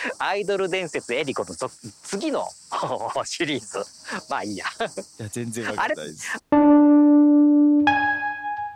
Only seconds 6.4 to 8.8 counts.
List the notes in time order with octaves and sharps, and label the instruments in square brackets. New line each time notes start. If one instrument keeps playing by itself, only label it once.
[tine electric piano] D4
G#5